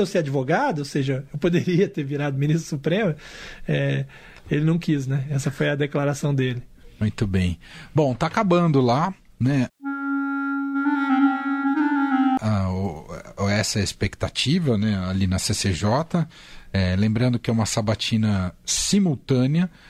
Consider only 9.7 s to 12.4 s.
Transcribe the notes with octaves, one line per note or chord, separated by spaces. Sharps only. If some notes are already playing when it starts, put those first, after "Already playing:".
C#4
C#4
D4
C#4
C4
C#4
C#4
D#4
D4
C#4
C4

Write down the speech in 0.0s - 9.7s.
eu ser advogado, ou seja, eu poderia ter virado ministro supremo, é, ele não quis, né? Essa foi a declaração dele. Muito bem. Bom, tá acabando lá, né?